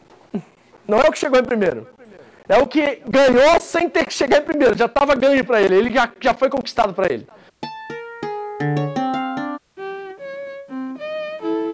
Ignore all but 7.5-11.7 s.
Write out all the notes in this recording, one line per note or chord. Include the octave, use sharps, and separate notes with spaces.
A5
A#4
G#4
D3
C#5
C4
F5
D4
G4
C#5
C4
D#5
E4 A4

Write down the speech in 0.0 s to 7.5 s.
Não é o que chegou em primeiro. É o que ganhou sem ter que chegar em primeiro. Já estava ganho para ele. Ele já, já foi conquistado para ele.